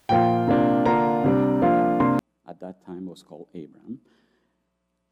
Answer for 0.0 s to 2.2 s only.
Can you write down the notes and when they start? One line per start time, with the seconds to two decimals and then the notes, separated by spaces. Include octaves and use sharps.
0.09 A#2 F3 A#3 F4 G5
0.48 C3 A#3 D4 F4
0.86 D3 A#3 D4 F4 A#5
1.24 C3 G3 D4
1.62 F3 A#3 D4 F4
2.00 C3 A#3 D4 C6